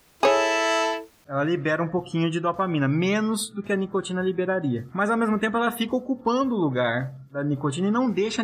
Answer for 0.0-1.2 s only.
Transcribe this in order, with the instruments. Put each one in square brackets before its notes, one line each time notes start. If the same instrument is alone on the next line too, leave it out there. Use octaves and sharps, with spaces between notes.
[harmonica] E4 A4 [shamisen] G#4 C#5